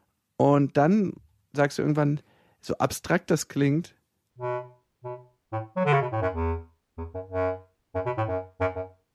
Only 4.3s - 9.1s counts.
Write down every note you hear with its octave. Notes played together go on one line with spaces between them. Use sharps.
B2
B2
A2
F#3
D3
C#3
B2
A2
F#2
E2
E2
F#2
F#2
F#2
B2
A2
F#2
F#2
F#2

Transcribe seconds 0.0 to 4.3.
Und dann sagst du irgendwann, so abstrakt das klingt,